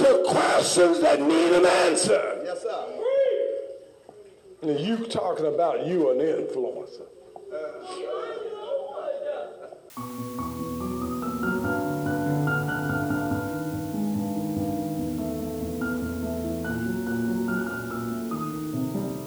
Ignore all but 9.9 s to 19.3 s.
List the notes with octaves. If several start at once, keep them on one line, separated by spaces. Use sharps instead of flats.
B2 C#6
B2
E2 C#6
E2
F#3 D6
E2 D#6
A#3 E6
F#3 F6
G2 F6
D3
G2 F#6
D3
D3 F6
D3 F#6
G2 F6
G2 F6
G2 F6
D#3
G2
G#3
G2
D#3
G2
D#3
E2
A3
A3
E2
E2 F6
E2
A3
E3
A#2 F#6
F#3
A#2 F#6
F#3
F#3 F6
F#6
A#2 F6
A#2 E6
A3
D#3 D#6
D#3
C3
G3